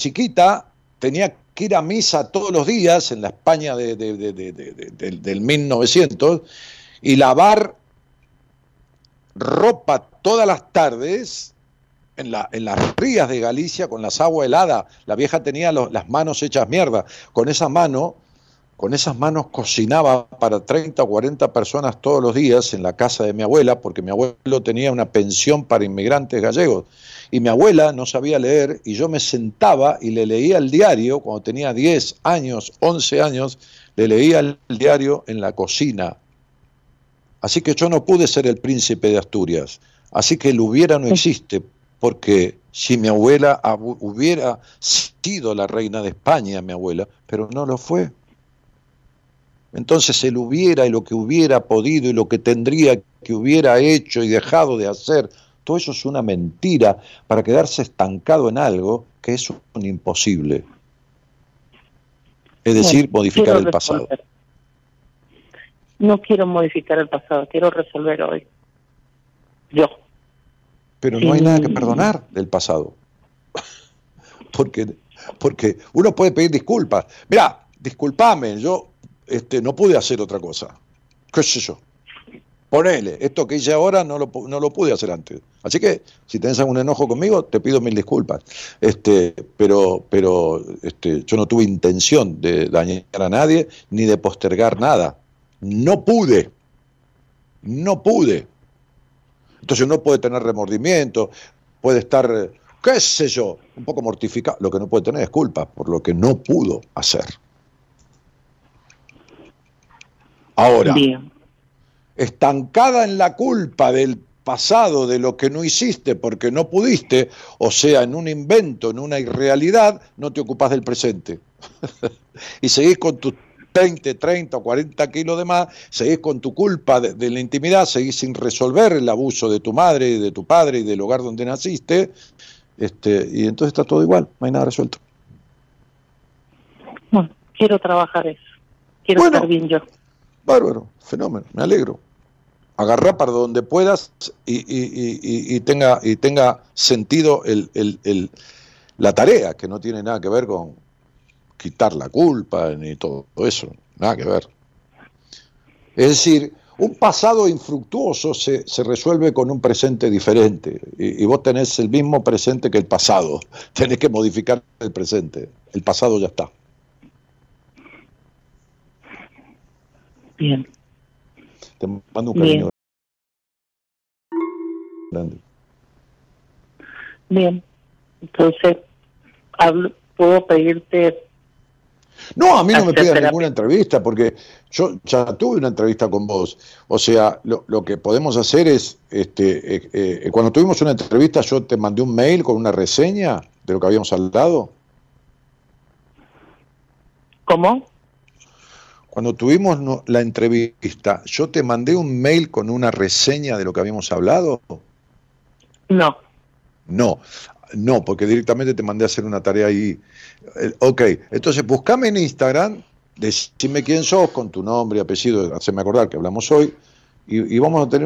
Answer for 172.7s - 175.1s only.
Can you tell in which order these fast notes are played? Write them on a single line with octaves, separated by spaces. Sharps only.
E4 F4 G4